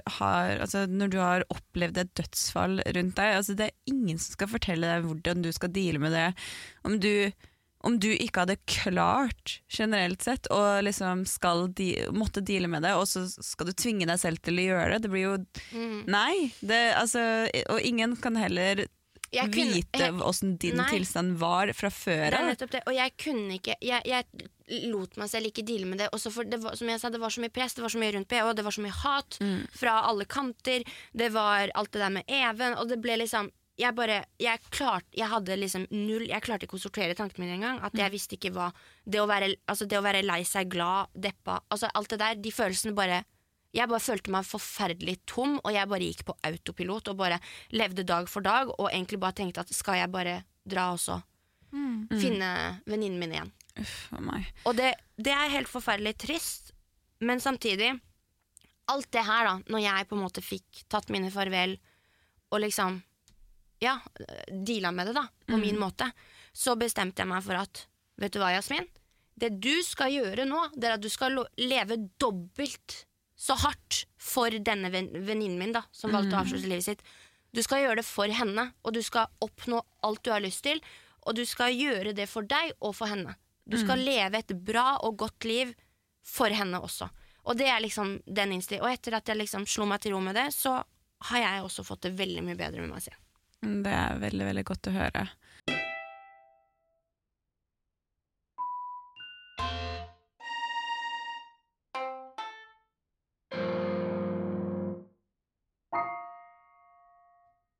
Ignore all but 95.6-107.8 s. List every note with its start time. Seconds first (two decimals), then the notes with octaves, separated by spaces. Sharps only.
95.68 E5 G5
98.58 B5
99.16 F#6 F7
99.59 E2 A4 C5 F5
100.44 A#5
101.95 C4
102.38 A4
103.52 G2 D#3 F3 A#3 C5
105.92 F5 A#5 C#6 D#6 C7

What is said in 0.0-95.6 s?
har, altså, når du har opplevd et dødsfall rundt deg, altså, det er ingen som skal fortelle deg hvordan du skal deale med det. Om du, om du ikke hadde klart, generelt sett, og liksom skal de, måtte deale med det, og så skal du tvinge deg selv til å gjøre det. Det blir jo Mm. Nei. Det, altså, og ingen kan heller Jeg kunne- vite åssen din Nei. tilstand var fra før av. Og jeg kunne ikke Jeg, jeg lot meg selv ikke deale med det. Også for det var, som jeg sa, det var så mye press, det var så mye rundt PH, det var så mye hat fra alle kanter. Det var alt det der med Even, og det ble liksom jeg bare, jeg, klart, jeg hadde liksom null Jeg klarte ikke å sortere tankene mine engang. At jeg visste ikke hva det å, være, altså det å være lei seg, glad, deppa Altså alt det der, de følelsene bare Jeg bare følte meg forferdelig tom, og jeg bare gikk på autopilot og bare levde dag for dag, og egentlig bare tenkte at skal jeg bare dra også? Finne venninnen min igjen. Uff a meg. Og det, det er helt forferdelig trist, men samtidig Alt det her, da, når jeg på en måte fikk tatt mine farvel og liksom Ja, deala med det, da, på min måte, så bestemte jeg meg for at Vet du hva, Jasmin? Det du skal gjøre nå, det er at du skal leve dobbelt så hardt for denne ven- venninnen min, da, som valgte å avslutte livet sitt. Du skal gjøre det for henne, og du skal oppnå alt du har lyst til. Og du skal gjøre det for deg og for henne. Du skal leve et bra og godt liv for henne også. Og det er liksom den innstillingen. Og etter at jeg liksom slo meg til ro med det, så har jeg også fått det veldig mye bedre med meg selv. Det er veldig, veldig godt å høre.